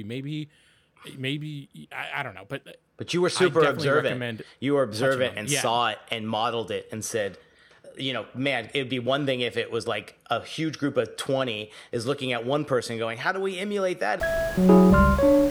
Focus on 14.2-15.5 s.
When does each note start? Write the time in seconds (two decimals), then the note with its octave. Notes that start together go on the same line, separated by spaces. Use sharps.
14.21 E5 G#6
14.57 F#3
14.69 F#3 E4 G#4
14.90 G1 C#2 G3 D5 C6 F6
15.19 D4 C#5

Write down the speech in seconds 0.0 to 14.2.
Maybe, maybe I, I don't know, but But you were super observant. You were observant and Yeah. saw it and modeled it and said, you know, man, it'd be one thing if it was like a huge group of 20 is looking at one person going, how do we emulate that?